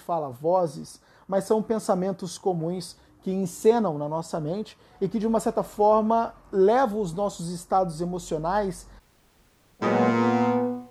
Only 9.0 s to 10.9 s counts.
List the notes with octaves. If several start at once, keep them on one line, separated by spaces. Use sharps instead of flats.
A#2 F#3 G#3 B3
B3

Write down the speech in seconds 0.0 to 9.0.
fala vozes, mas são pensamentos comuns que encenam na nossa mente e que de uma certa forma levam os nossos estados emocionais